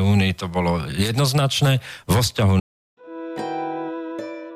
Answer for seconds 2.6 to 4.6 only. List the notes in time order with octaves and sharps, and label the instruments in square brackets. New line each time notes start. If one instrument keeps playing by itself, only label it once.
[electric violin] E4 B4
[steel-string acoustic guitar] D#3 F#4 G5
D5